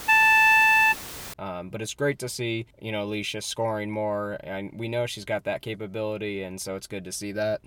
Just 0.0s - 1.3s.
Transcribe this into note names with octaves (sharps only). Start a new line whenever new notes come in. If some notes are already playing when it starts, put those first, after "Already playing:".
A5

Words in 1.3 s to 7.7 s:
Um, but it's great to see, you know, Alysha scoring more, and we know she's got that capability, and so it's good to see that.